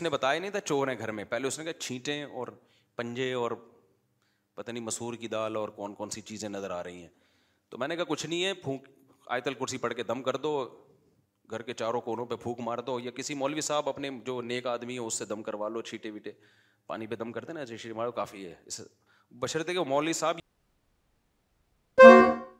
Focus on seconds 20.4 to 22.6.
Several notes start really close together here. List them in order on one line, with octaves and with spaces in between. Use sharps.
C5 A#3 F#4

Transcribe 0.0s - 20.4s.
نے بتایا نہیں تھا چور ہیں گھر میں پہلے اس نے کہا چھینٹیں اور پنجے اور پتہ نہیں مسور کی دال اور کون کون سی چیزیں نظر آ رہی ہیں تو میں نے کہا کچھ نہیں ہے پھونک آئے تل کرسی پڑھ کے دم کر دو گھر کے چاروں کونوں پہ پھونک مار دو یا کسی مولوی صاحب اپنے جو نیک آدمی ہے اس سے دم کروا لو چھیٹے ویٹے پانی پہ دم کرتے نا ایسے مارو کافی ہے اس کہ مولوی صاحب